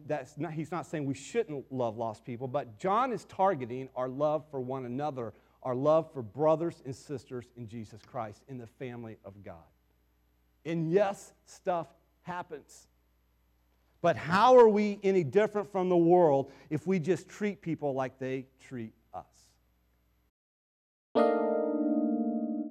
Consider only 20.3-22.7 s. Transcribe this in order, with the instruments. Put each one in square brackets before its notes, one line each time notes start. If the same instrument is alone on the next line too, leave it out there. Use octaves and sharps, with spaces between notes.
[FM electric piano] A3 A#3 D4 D#4 D#5 F5